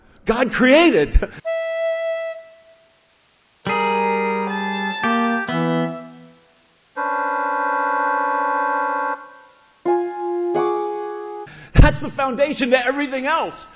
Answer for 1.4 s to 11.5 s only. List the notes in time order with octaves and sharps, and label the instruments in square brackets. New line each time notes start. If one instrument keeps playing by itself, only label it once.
[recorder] E5
[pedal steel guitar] G3 G#4 [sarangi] A#4
[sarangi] A5
[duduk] A#3 [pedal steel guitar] G4
[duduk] E3 [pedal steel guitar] B3 [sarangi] E5
[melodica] C#4 D4 B4 C5
[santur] F4 G#5
G#4 F#5 C#6 D6